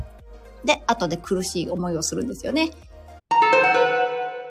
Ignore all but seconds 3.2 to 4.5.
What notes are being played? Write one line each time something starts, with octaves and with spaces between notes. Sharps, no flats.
A#5
A4
C5
F#5
B4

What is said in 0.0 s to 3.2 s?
で、後で苦しい思いをするんですよね。